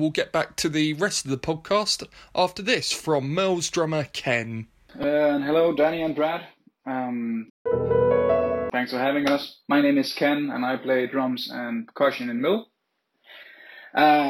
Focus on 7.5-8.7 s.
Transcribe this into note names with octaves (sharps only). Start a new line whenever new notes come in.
B4
E2 B2 G3 B3 A4
B4
C#5
E5